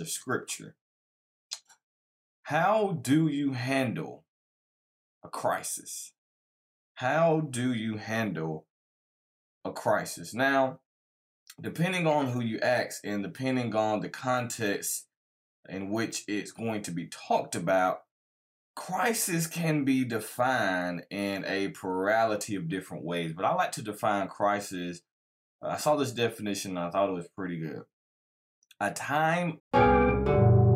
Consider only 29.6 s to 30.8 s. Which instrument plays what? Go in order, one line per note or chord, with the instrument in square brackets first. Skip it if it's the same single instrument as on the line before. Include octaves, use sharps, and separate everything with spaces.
[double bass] C2 [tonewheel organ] B3 G5 D6 [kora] C#4 G#4 F5
[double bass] F#1 A#2 [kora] D3 [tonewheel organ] G3 F#4